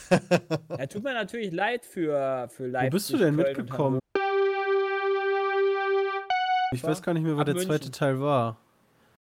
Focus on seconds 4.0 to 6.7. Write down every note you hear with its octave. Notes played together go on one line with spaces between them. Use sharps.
G4
F#5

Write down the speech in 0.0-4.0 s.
ja, tut mir natürlich leid für, für Wo Leipzig. bist du denn mitgekommen?